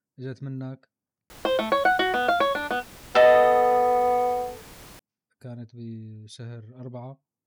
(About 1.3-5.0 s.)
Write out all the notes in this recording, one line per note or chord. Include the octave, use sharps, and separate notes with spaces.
C5
A3
C#5
F#5
F#4
B3
F5
C#5
D4
B3
B3 A4 D#5